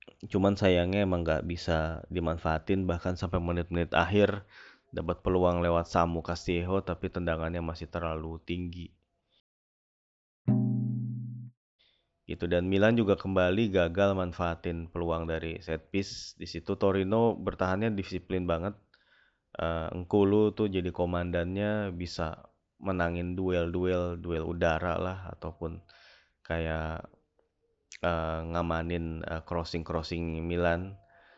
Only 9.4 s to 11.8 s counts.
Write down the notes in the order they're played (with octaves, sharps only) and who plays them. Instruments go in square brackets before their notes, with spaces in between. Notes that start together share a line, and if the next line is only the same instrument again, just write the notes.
[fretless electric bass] B2 G#3 A#3 C4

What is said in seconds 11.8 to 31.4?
Gitu. Dan Milan juga kembali gagal manfaatin peluang dari set piece. Di situ Torino bertahannya disiplin banget. Uh, Engkulu tuh jadi komandannya bisa menangin duel-duel duel udara lah ataupun kayak uh, ngamanin uh, crossing-crossing Milan.